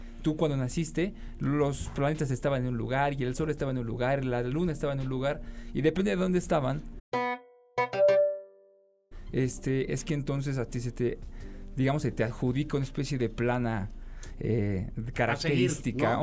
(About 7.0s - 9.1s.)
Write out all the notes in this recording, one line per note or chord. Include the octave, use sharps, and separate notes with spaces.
B3
B3
G3
G3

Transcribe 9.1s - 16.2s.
este, es que entonces a ti se te, digamos, se te adjudica una especie de plana eh, característica, ¿no?